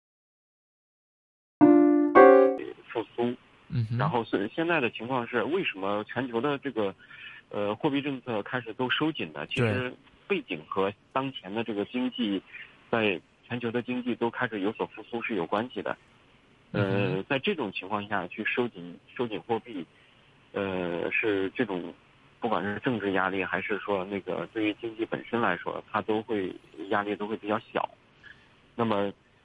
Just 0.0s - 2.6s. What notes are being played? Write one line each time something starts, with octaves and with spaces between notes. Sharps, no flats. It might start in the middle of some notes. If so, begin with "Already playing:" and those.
D4 F4
C#4 G4 C5 C#5 F#5 C#6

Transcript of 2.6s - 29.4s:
复苏，嗯，然后是现在的情况是，为什么全球的这个呃货币政策开始都收紧呢？其实背景和当前的这个经济，在全球的经济都开始有所复苏是有关系的。呃，在这种情况下去收紧收紧货币，呃，是这种不管是政治压力还是说那个对于经济本身来说，它都会压力都会比较小。那么，